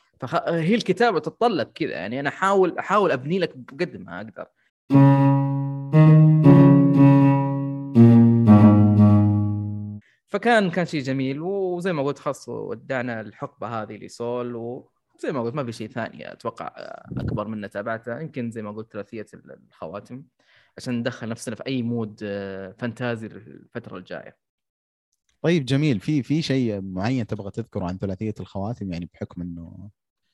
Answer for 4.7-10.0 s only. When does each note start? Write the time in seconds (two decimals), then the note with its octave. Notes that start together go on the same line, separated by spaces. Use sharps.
4.91 C#3
5.93 D#3
6.44 C#3 F3
6.95 C#3
7.96 A#2
8.47 G#2
8.97 G#2